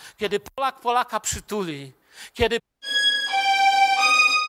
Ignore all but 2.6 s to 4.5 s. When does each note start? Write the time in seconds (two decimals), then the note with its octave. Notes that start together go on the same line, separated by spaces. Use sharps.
2.85 G#6
3.30 G5
3.98 D#6